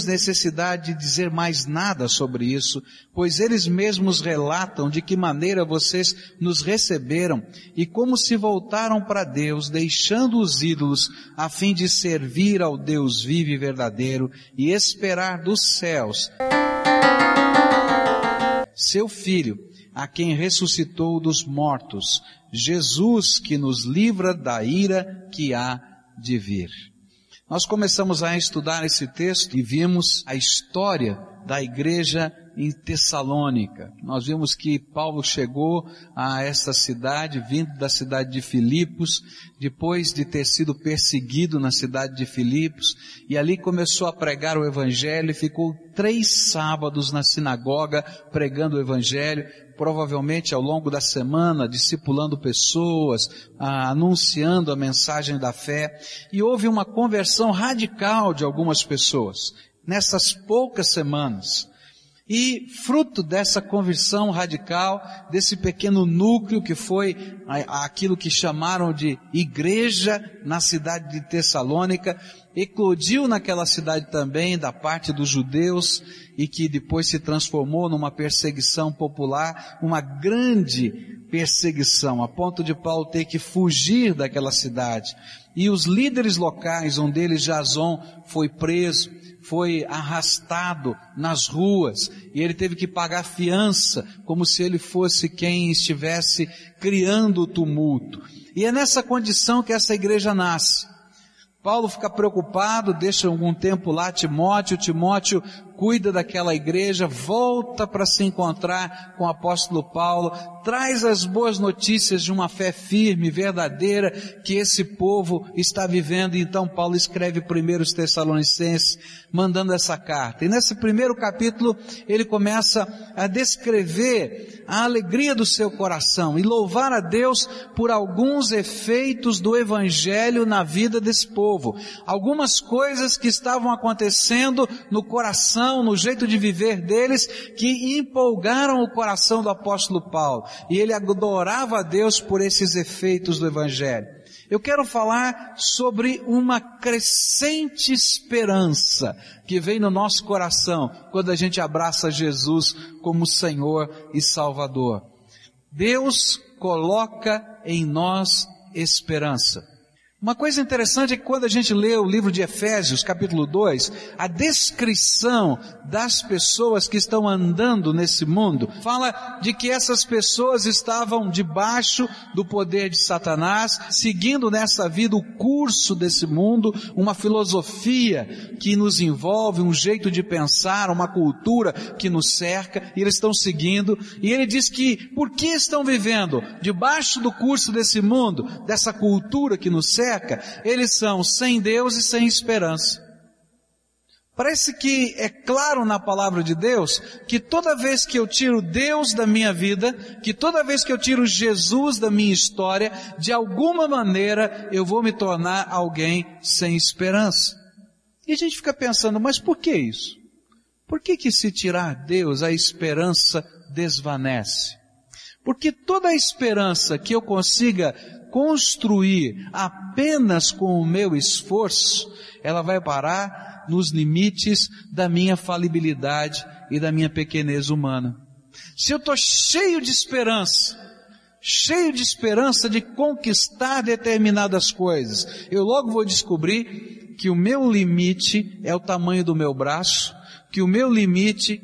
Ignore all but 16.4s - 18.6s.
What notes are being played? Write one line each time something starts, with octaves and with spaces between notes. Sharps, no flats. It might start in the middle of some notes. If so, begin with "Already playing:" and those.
Already playing: C4
D4 E4
C4 D4
B3 C#4
D#4 F4
C#4 D#4
C4 D4
B3 C#4
A#3 C4
A3 B3
A#3 C4
A#3 C4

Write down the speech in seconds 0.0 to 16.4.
necessidade de dizer mais nada sobre isso, pois eles mesmos relatam de que maneira vocês nos receberam e como se voltaram para Deus, deixando os ídolos, a fim de servir ao Deus vivo e verdadeiro e esperar dos céus